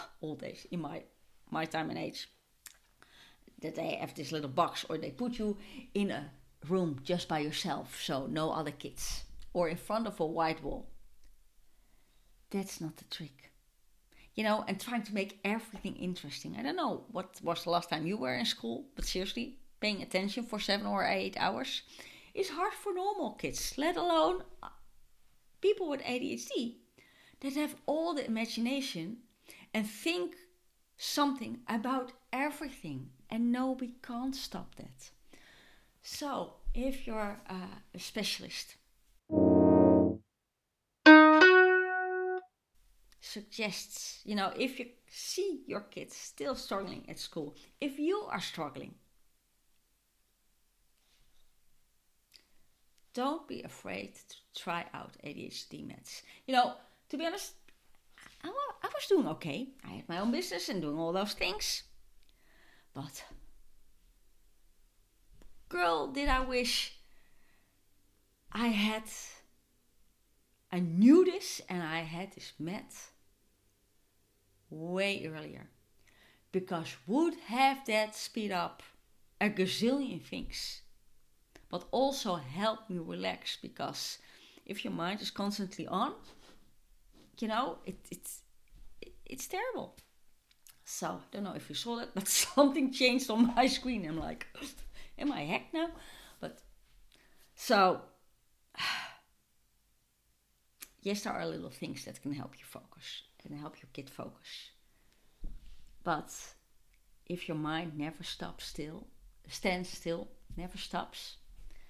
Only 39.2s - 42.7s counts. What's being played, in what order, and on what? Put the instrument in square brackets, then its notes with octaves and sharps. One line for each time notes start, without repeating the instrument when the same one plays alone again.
[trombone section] F#2 A2 D#4
[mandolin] D#4
F#4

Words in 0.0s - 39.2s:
old days, in my, my time and age, that they have this little box or they put you in a room just by yourself, so no other kids or in front of a white wall. That's not the trick. You know, and trying to make everything interesting. I don't know what was the last time you were in school, but seriously, paying attention for seven or eight hours is hard for normal kids, let alone uh, people with ADHD that have all the imagination and think something about everything, and no, we can't stop that. So, if you're uh, a specialist,